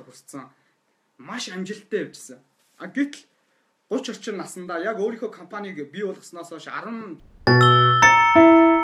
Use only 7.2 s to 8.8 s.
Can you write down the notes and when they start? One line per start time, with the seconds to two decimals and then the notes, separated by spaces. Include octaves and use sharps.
7.47 B2 A6
7.61 E6 G7
8.02 A#5 A6 C#7
8.35 E4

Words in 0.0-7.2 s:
хүрсэн. Маш амжилттай явжсэн. А гэтэл 30 орчим наснда яг өөрийнхөө компанийг бий болгосноос хойш 10